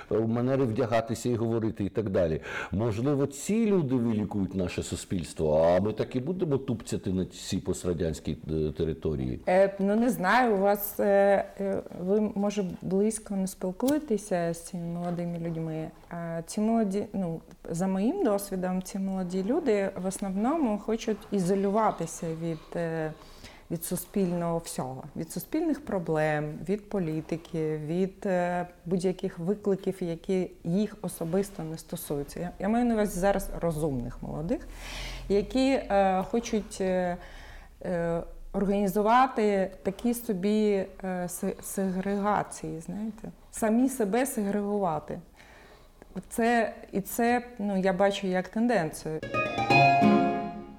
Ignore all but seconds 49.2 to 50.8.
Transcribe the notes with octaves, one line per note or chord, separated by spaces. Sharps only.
C#5
D#5
F5
G5
C#3 F5 G#5
F3 G#3 C#4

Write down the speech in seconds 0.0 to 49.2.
е, манери вдягання змагатися і говорити, і так далі. Можливо, ці люди вилікують наше суспільство, а ми так і будемо тупцяти на цій пострадянській е, території. Е, ну не знаю, у вас е, е, ви може близько не спілкуєтеся з цими молодими людьми. А ці молоді, ну за моїм досвідом, ці молоді люди в основному хочуть ізолюватися від. Е, від суспільного всього, від суспільних проблем, від політики, від е, будь-яких викликів, які їх особисто не стосуються. Я, я маю на увазі зараз розумних молодих, які е, хочуть е, е, організувати такі собі е, сегрегації, знаєте, самі себе сегрегувати. Це, І це ну, я бачу як тенденцію.